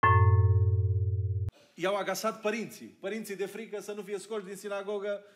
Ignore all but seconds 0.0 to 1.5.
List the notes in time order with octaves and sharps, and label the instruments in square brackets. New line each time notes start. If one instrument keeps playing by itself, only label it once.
[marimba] F#2 A2